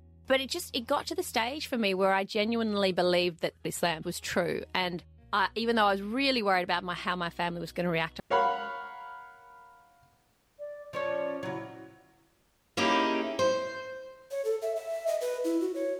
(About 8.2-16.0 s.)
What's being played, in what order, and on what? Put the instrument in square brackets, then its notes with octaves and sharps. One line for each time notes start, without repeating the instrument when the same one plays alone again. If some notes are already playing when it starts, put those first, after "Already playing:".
[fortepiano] A#4 C#5 F5 F#5 B5
[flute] D5
[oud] F3 C#4 C#5 [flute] D5
[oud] C#3 F#3 [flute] E4
[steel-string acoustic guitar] A#3 C#4 D#4 E4 G4 G#4
C5
[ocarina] C#5
A4
E5
E5
D#5
B4
E4
F#4
C#5